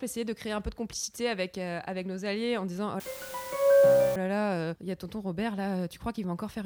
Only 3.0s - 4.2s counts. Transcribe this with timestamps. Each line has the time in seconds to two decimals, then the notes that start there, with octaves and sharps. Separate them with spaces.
3.06 C5
3.21 F#6
3.34 B5
3.52 C#5
3.70 G6
3.83 C2
4.00 D5